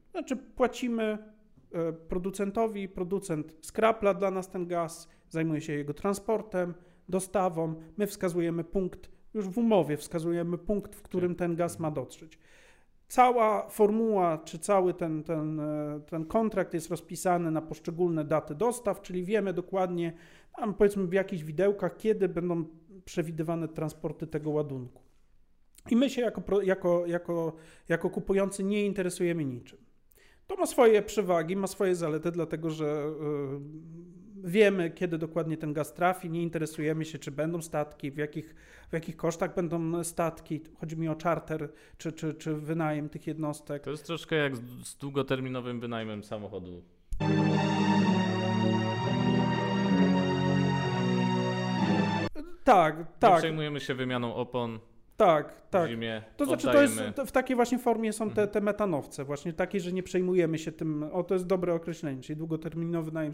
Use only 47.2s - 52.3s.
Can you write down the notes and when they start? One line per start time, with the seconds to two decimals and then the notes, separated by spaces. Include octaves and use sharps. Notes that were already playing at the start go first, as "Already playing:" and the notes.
Already playing: G#2 D#3 G3 A5
47.48 A#5
47.96 A2 F#3
48.91 E2 B2 G3
49.86 F#2 C#3 F#3 A#5
50.80 B2 F#3
51.74 G#2 E3 G3 A5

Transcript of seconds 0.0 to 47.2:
Znaczy płacimy producentowi, producent skrapla dla nas ten gaz, zajmuje się jego transportem, dostawą, my wskazujemy punkt, już w umowie wskazujemy punkt, w którym ten gaz ma dotrzeć. Cała formuła, czy cały ten, ten, e, ten kontrakt jest rozpisany na poszczególne daty dostaw, czyli wiemy dokładnie, tam powiedzmy w jakichś widełkach, kiedy będą przewidywane transporty tego ładunku. I my się jako, jako, jako, jako kupujący nie interesujemy niczym. To ma swoje przewagi, ma swoje zalety, dlatego że wiemy, kiedy dokładnie ten gaz trafi, nie interesujemy się, czy będą statki, w jakich, w jakich kosztach będą statki. Chodzi mi o charter, czy, czy, czy wynajem tych jednostek. To jest troszkę jak z długoterminowym wynajmem samochodu.